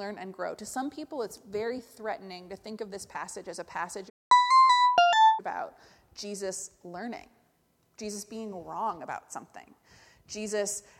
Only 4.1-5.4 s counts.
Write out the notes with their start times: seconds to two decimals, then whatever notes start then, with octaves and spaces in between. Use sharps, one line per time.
4.31 B5
4.50 C6
4.69 B5
4.98 F5
5.13 A5